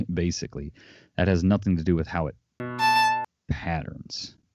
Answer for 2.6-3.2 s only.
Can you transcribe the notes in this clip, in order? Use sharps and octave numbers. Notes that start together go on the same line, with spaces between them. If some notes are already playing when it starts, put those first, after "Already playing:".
Already playing: B2
A5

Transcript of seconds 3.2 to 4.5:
patterns